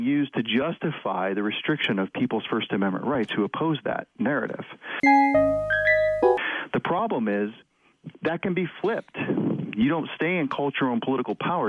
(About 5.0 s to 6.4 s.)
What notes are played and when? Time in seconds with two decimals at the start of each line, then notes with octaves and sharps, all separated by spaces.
5.03 C#4 G#5 B6 C7
5.34 G#1 D#5
5.70 G6 G#6
5.85 G#6 A6 B6
6.22 F#4 G4 B4 G#5